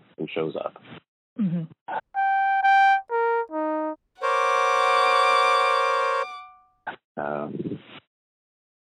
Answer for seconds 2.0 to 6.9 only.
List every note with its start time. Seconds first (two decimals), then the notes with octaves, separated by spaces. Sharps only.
2.16 G5
2.63 G5
3.11 A#4
3.52 D#4
4.22 A#4 C5 C#5 F#5 D6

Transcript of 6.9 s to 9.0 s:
Um,